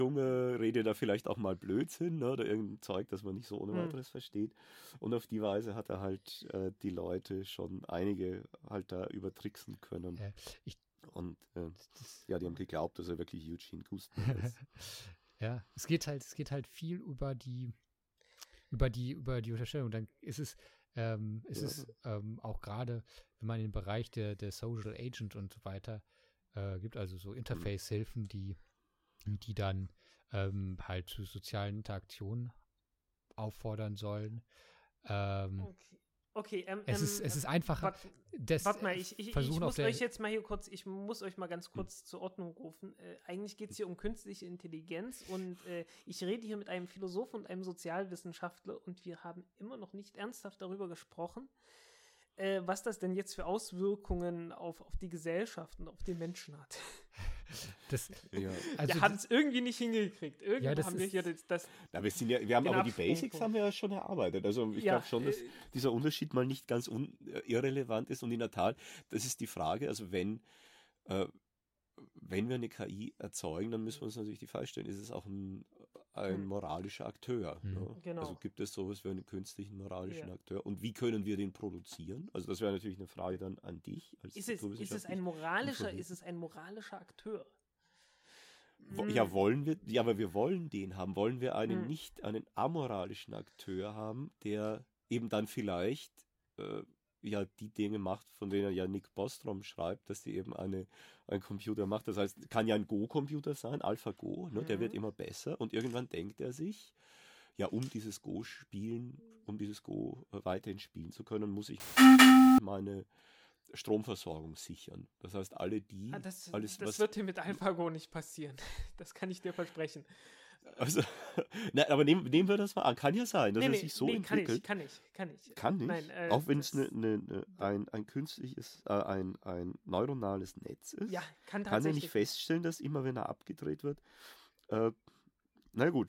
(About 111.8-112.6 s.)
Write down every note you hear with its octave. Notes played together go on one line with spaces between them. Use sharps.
C4
C4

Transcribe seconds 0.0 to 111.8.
Junge redet er vielleicht auch mal Blödsinn ne, oder irgendein Zeug, das man nicht so ohne hm. weiteres hm. versteht. Und auf die Weise hat er halt äh, die Leute schon einige halt da übertricksen können. Ja, ich, und äh, ja, die haben geglaubt, dass er wirklich Eugene Gusten ist. ja, es geht halt, es geht halt viel über die über die, über die Unterstellung. Dann ist es, ähm, ist ja. es ähm, auch gerade, wenn man in den Bereich der, der Social Agent und so weiter äh, gibt, also so Interface-Hilfen, die, die dann ähm, halt zu sozialen Interaktionen auffordern sollen. Ähm, okay. Okay, ähm, es, ist, es ist einfacher. Warte mal, ich, ich, ich muss euch jetzt mal hier kurz, ich muss euch mal ganz kurz hm. zur Ordnung rufen. Äh, eigentlich geht es hier um künstliche Intelligenz und äh, ich rede hier mit einem Philosophen und einem Sozialwissenschaftler und wir haben immer noch nicht ernsthaft darüber gesprochen, äh, was das denn jetzt für Auswirkungen auf, auf die Gesellschaft und auf den Menschen hat. Das, ja. also wir haben es irgendwie nicht hingekriegt. Irgendwie ja, haben wir hier das. das na, wir, sind ja, wir haben aber die Basics haben wir ja schon erarbeitet. Also ich ja, glaube schon, dass äh, dieser Unterschied mal nicht ganz irrelevant ist. Und in der Tat, das ist die Frage, also wenn äh, wenn wir eine KI erzeugen, dann müssen wir uns natürlich die Frage stellen, ist es auch ein, ein hm. moralischer Akteur? Mhm. Ne? Genau. Also gibt es sowas wie einen künstlichen moralischen ja. Akteur? Und wie können wir den produzieren? Also das wäre natürlich eine Frage dann an dich. ist, es, ist es ein moralischer, ist es ein moralischer Akteur? Ja, hm. wollen wir, ja, aber wir wollen den haben. Wollen wir einen hm. nicht, einen amoralischen Akteur haben, der eben dann vielleicht äh, ja die Dinge macht, von denen ja Nick Bostrom schreibt, dass die eben eine, ein Computer macht. Das heißt, kann ja ein Go-Computer sein, AlphaGo, ne? Mhm. der wird immer besser und irgendwann denkt er sich, ja, um dieses Go spielen, um dieses Go äh, weiterhin spielen zu können, muss ich